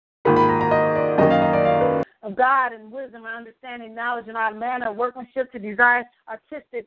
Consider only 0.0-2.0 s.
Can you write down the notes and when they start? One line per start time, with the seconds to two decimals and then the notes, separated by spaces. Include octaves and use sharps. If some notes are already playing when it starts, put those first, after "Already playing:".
0.25 G#2 D#3 A#3 F4 B5
0.36 B5
0.49 A#5
0.61 A#5
0.71 D#5
0.96 D5
1.18 F#2 D#3 A#3 D#5
1.30 F5
1.42 D#5
1.53 D5
1.65 F5
1.81 B4